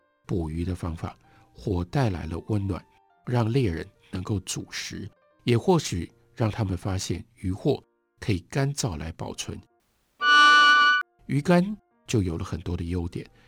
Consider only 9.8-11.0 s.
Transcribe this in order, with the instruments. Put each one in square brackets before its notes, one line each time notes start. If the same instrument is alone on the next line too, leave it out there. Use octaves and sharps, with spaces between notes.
[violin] D6 F#6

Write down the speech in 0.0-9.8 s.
捕鱼的方法。火带来了温暖，让猎人能够煮食，也或许让他们发现鱼获可以干燥来保存。